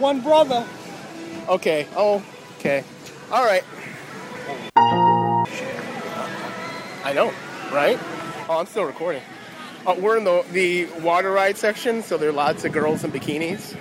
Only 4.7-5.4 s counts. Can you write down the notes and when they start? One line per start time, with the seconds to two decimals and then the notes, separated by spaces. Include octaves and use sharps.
4.76 A#2 A#5
4.91 F3
5.07 A#2
5.22 A#2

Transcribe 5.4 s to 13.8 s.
shit. I know, right? Oh, I'm still recording. Uh, we're in the, the water ride section, so there are lots of girls in bikinis.